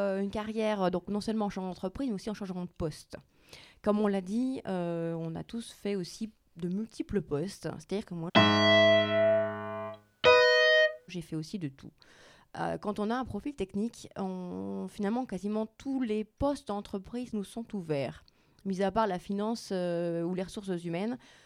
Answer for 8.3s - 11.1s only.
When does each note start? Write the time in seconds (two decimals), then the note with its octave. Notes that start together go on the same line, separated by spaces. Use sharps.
8.36 G#2 E5
10.25 B4 D#5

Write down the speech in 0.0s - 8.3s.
une carrière, donc non seulement en changeant d'entreprise, mais aussi en changeant de poste. Comme on l'a dit, on a tous fait aussi de multiples postes, c'est-à-dire que moi